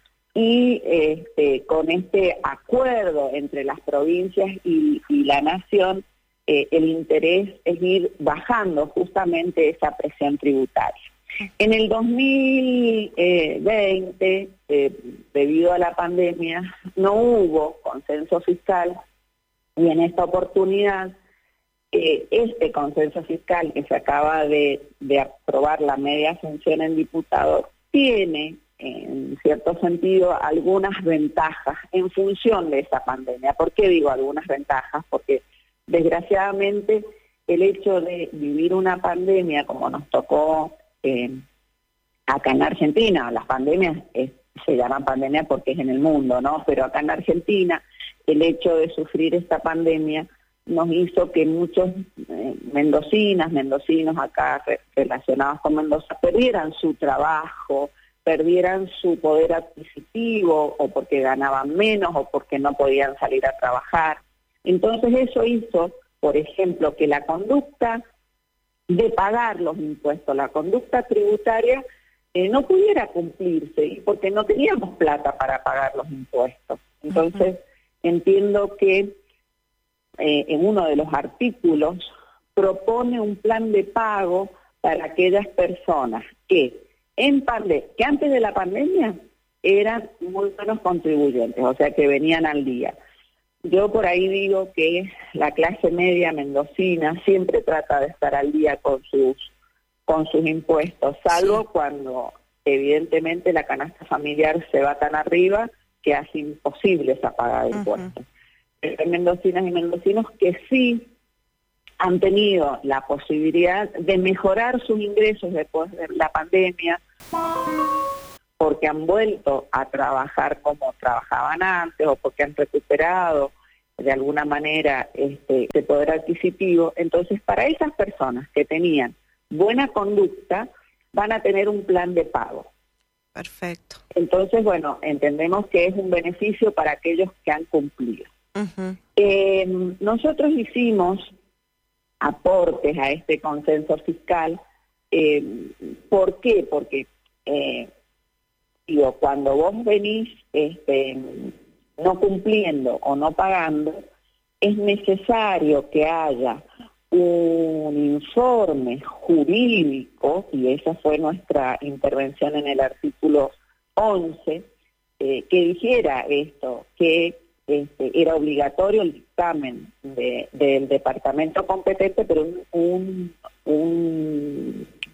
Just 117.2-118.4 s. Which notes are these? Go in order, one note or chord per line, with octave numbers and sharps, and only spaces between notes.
E4
E4
C5
D#4
C#5